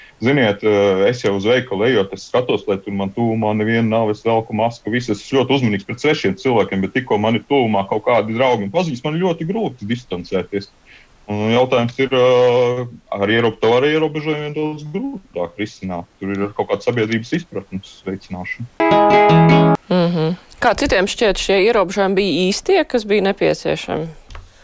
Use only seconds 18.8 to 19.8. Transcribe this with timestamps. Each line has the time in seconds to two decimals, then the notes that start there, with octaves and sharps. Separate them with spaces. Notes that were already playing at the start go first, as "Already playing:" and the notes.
Already playing: E4 G#4
18.91 G#3
19.10 E4 G#4
19.29 E3
19.49 G#3 C#4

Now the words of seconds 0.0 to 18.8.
ziniet, eh, es jau uz veikalu ejot, es skatos, lai tur man tūmā neviena nav, es velku masku, viss esmu ļoti uzmanīgs pret svešiem cilvēkiem, bet tikko man ir tūmā kaut kādi draugi un paziņas, man ļoti grūti distancēties. Un jautājums ir, eh, ar ierobežojumu ierobežojumiem daudz grūtāk risināt. Tur ir kaut kāda sabiedrības izpratnes veicināšana.